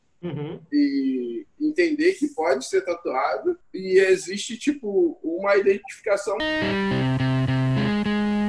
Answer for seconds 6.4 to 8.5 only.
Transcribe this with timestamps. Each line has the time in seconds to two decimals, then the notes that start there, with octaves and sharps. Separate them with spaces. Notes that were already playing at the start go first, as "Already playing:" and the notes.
Already playing: D#4
6.62 G3
6.91 C3
7.20 C3
7.48 C3
7.77 G#3
8.06 G#3